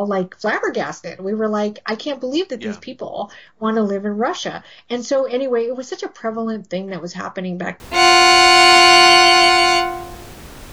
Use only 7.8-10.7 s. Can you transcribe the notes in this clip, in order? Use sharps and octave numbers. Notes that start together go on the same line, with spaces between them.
F4 F#5